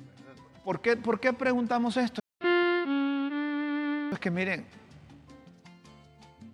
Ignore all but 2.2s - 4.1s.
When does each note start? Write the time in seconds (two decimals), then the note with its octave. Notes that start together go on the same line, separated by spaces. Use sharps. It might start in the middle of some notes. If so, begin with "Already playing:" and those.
2.43 F4
2.87 C#4
3.32 D4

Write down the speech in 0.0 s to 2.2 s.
¿Por qué, ¿Por qué preguntamos esto?